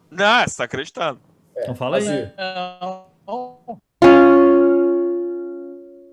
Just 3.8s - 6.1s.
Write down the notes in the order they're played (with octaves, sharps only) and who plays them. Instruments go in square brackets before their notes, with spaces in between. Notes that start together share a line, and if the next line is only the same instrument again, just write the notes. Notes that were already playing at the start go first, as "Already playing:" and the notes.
[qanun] C#4 F4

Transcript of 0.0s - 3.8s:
Não, você tá acreditando. É, Então fala aí. Azir, Não.